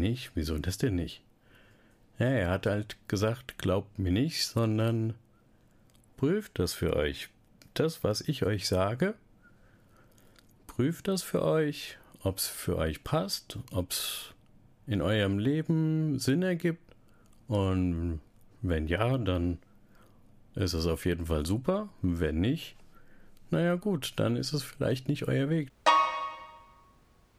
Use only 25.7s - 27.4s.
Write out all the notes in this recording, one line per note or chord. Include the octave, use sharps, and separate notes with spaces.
D#5 A#5 C#6